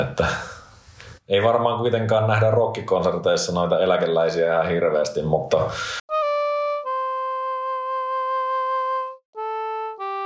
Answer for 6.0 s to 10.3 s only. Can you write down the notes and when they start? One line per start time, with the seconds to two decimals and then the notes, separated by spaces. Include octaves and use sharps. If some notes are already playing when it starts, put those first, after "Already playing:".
6.11 D#5
6.23 D5
6.86 C5
9.37 A4
10.00 G4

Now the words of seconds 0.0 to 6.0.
että ei varmaan kuitenkaan nähdä rockikonserteissa noita eläkeläisiä ihan hirveästi, mutta,